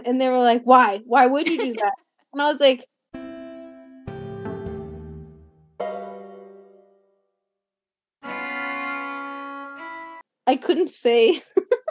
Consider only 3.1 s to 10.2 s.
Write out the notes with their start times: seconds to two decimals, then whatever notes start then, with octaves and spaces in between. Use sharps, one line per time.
3.14 C4 E4
4.07 A2 C#3 F3 G4
4.45 F#2 A3
4.66 D#2
5.80 G3 F#4 B4 D#5 F5
8.23 B3 C#4 F4
9.76 E4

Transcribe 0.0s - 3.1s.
And they were like why? Why would you do that? And i was like